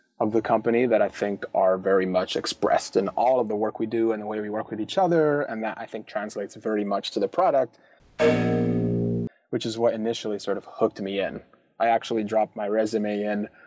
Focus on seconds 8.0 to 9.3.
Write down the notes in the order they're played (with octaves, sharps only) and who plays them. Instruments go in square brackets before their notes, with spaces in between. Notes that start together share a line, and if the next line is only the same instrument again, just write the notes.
[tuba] A#1 [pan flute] B3 [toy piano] A#4 D5 D#5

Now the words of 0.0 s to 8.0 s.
of the company that I think are very much expressed in all of the work we do and the way we work with each other. And that I think translates very much to the product,